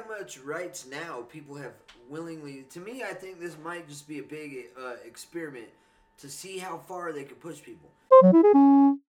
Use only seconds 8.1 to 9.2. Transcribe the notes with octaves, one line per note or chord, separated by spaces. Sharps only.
C5
F#3
E4
G#4
C#4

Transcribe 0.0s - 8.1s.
how much rights now people have willingly. To me, I think this might just be a big uh, experiment to see how far they could push people.